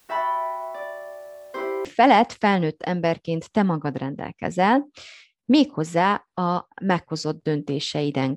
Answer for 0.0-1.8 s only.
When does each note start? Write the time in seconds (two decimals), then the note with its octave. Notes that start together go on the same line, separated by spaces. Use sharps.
0.09 F#4 E5 G5 A5 B5
0.74 D5
1.54 E4 G4 C5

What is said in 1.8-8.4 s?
felett felnőtt emberként te magad rendelkezel, méghozzá a meghozott döntéseiden